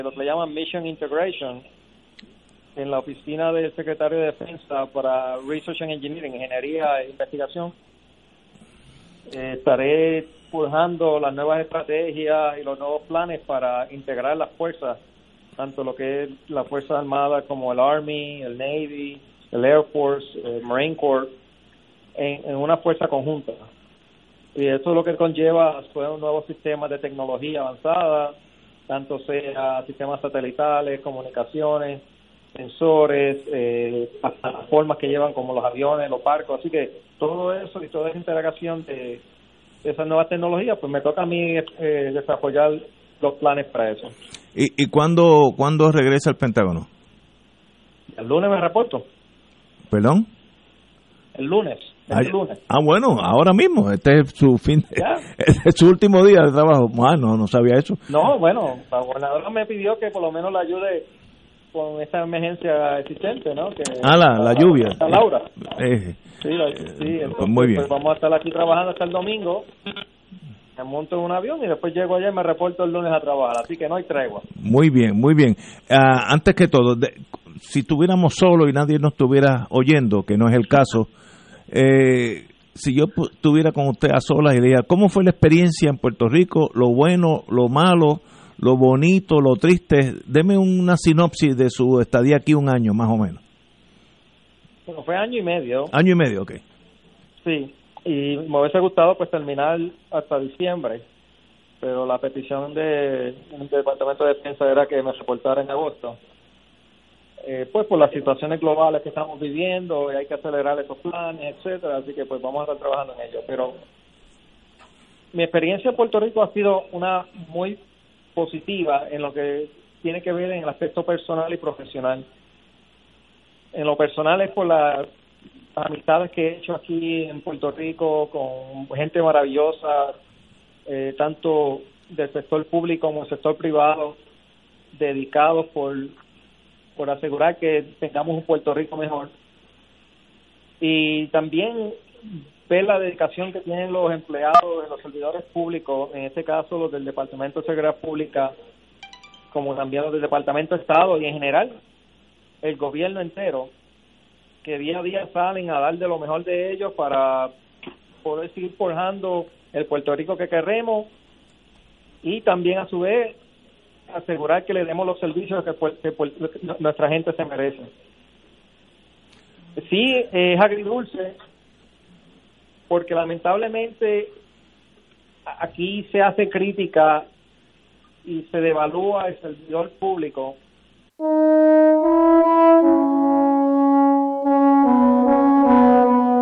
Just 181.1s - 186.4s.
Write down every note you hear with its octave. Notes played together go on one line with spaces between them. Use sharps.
D#4
E4
E4
C#4
C#4
B3
C#4
B3
B3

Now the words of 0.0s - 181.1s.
lo que le llaman Mission Integration en la oficina del secretario de Defensa para Research and Engineering, Ingeniería e Investigación. Eh, estaré forjando las nuevas estrategias y los nuevos planes para integrar las fuerzas, tanto lo que es la Fuerza Armada como el Army, el Navy, el Air Force, el Marine Corps, en, una fuerza conjunta. Y eso es lo que conlleva son nuevos sistemas de tecnología avanzada, tanto sea sistemas satelitales, comunicaciones, sensores, eh, las plataformas que llevan como los aviones, los barcos, así que todo eso y toda esa integración de, esas nuevas tecnologías, pues me toca a mí eh, desarrollar los planes para eso. ¿Y, y cuándo, cuándo regresa al Pentágono? El lunes me reporto. ¿Perdón? El lunes. Ah, ah, bueno, ahora mismo, este es su fin, este es su último día de trabajo. Ah, no, no sabía eso. No, bueno, la gobernadora me pidió que por lo menos la ayude con esta emergencia existente, ¿no? Que, ah, la, lluvia. Laura. Eh, sí, sí pues muy bien. Pues vamos a estar aquí trabajando hasta el domingo. Me monto en un avión y después llego allá y me reporto el lunes a trabajar, así que no hay tregua. Muy bien, muy bien. Ah, antes que todo, si estuviéramos solos y nadie nos estuviera oyendo, que no es el caso, eh, si yo estuviera con usted a solas y le ¿cómo fue la experiencia en Puerto Rico? Lo bueno, lo malo, lo bonito, lo triste. Deme una sinopsis de su estadía aquí un año, más o menos. Bueno, fue año y medio. Año y medio, ok. Sí, y me hubiese gustado pues terminar hasta diciembre, pero la petición del Departamento de Defensa era que me reportara en agosto. Eh, pues por las situaciones globales que estamos viviendo hay que acelerar esos planes, etcétera, así que pues vamos a estar trabajando en ello. Pero mi experiencia en Puerto Rico ha sido una muy positiva en lo que tiene que ver en el aspecto personal y profesional. En lo personal es por las amistades que he hecho aquí en Puerto Rico con gente maravillosa, eh, tanto del sector público como del sector privado, dedicados por, por asegurar que tengamos un Puerto Rico mejor. Y también ver la dedicación que tienen los empleados de los servidores públicos, en este caso los del Departamento de Seguridad Pública, como también los del Departamento de Estado y en general el gobierno entero, que día a día salen a dar de lo mejor de ellos para poder seguir forjando el Puerto Rico que queremos y también a su vez asegurar que le demos los servicios que, nuestra gente se merece. Sí, es agridulce porque lamentablemente aquí se hace crítica y se devalúa el servidor público,